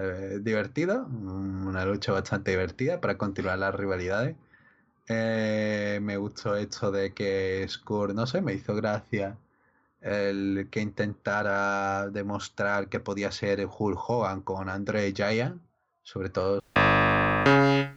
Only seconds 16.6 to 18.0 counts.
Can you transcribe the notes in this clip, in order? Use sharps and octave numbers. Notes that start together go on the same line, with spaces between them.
G1
C#3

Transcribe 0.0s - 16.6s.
eh, divertida, una lucha bastante divertida para continuar las rivalidades. Eh, me gustó esto de que Skur, no sé, me hizo gracia el que intentara demostrar que podía ser Hulk Hogan con Andre Giant, sobre todo